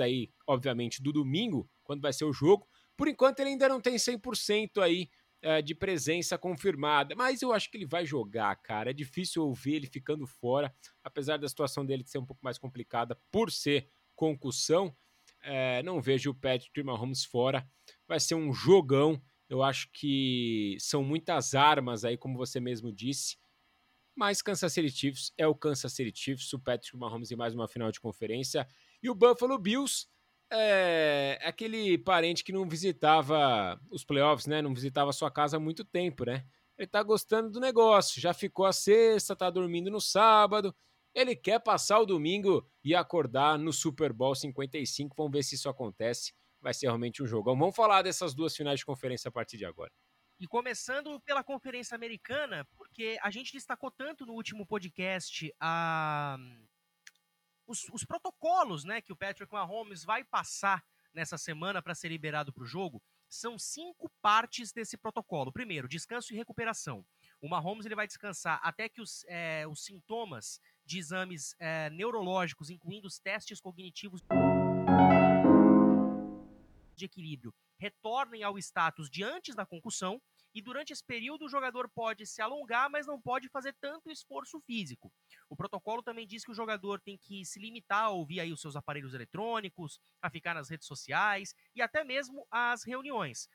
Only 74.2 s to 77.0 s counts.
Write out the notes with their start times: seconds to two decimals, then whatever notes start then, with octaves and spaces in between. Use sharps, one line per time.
74.31 F#2 C#3 F#3 E5
74.87 F#2 C#3 F#3 G#5
74.99 F#5
75.10 E5
75.22 F#5
75.44 G#2 E3 G#3 C4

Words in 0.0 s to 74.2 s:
aí, obviamente, do domingo, quando vai ser o jogo. Por enquanto ele ainda não tem 100% aí é, de presença confirmada, mas eu acho que ele vai jogar, cara. É difícil ouvir ele ficando fora, apesar da situação dele ser um pouco mais complicada por ser concussão. É, não vejo o Patrick Mahomes fora. Vai ser um jogão. Eu acho que são muitas armas aí, como você mesmo disse. Mas Kansas City Chiefs é o Kansas City Chiefs, o Patrick Mahomes em mais uma final de conferência. E o Buffalo Bills é aquele parente que não visitava os playoffs, né? Não visitava sua casa há muito tempo, né? Ele tá gostando do negócio, já ficou a sexta, tá dormindo no sábado. Ele quer passar o domingo e acordar no Super Bowl 55. Vamos ver se isso acontece. Vai ser realmente um jogão. Vamos falar dessas duas finais de conferência a partir de agora. E começando pela Conferência Americana, porque a gente destacou tanto no último podcast a os, os protocolos né, que o Patrick Mahomes vai passar nessa semana para ser liberado para o jogo são cinco partes desse protocolo. Primeiro, descanso e recuperação. O Mahomes ele vai descansar até que os, é, os sintomas de exames é, neurológicos, incluindo os testes cognitivos